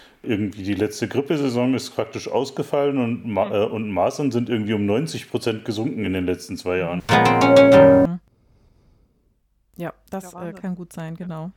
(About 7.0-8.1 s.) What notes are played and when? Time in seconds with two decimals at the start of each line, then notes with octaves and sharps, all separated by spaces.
7.09 A#2 F3 G#3 B3
7.25 C4
7.41 C#4
7.56 C#4
7.72 F#2 D#3 G3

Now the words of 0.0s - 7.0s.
irgendwie die letzte Grippesaison ist praktisch ausgefallen und, Ma mhm. äh, und Masern sind irgendwie um 90 Prozent gesunken in den letzten zwei Jahren.